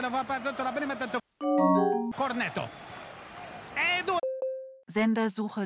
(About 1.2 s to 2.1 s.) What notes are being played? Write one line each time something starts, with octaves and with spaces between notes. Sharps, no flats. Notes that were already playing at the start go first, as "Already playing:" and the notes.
D4 C#5 F#5
F#3 C#4 D#5 A#5 C#6
G4 G#4 F#5 G5
A#3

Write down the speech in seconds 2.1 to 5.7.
cornetto. Sendersuche